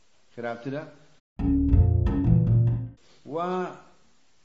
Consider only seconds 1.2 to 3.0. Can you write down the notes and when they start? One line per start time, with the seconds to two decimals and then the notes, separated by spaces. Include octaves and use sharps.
1.39 D1 C#4
1.69 A#1 F2
2.06 F#2 E4
2.24 A#2 E3
2.47 A#2
2.67 C4